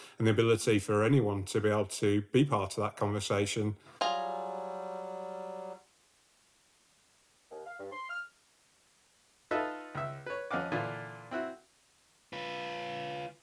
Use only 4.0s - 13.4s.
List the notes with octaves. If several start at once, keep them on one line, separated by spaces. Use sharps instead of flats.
F#3 G3 F4 G#4 A#5
D#2
F5
G2
C6
F6
D#4 F4 A4 B4 D#5 E5
C#2 E5
B4 C#5
F2 C#4 D#5 F5 F#5 D6
A#2 D3 E3 F4
C4 E4 F#4
F4 B4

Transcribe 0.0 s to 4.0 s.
and the ability for anyone to be able to be part of that conversation,